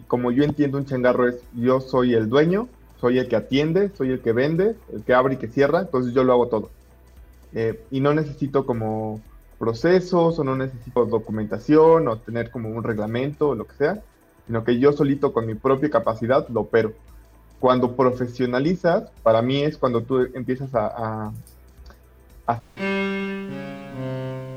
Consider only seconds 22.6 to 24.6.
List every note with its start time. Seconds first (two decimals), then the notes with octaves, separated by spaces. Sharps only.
22.77 G3
23.49 C#3
23.92 C3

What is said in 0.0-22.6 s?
como yo entiendo un changarro es yo soy el dueño, soy el que atiende, soy el que vende, el que abre y que cierra, entonces yo lo hago todo. Eh, y no necesito como procesos o no necesito documentación o tener como un reglamento o lo que sea, sino que yo solito con mi propia capacidad lo opero. Cuando profesionalizas, para mí es cuando tú empiezas a, a,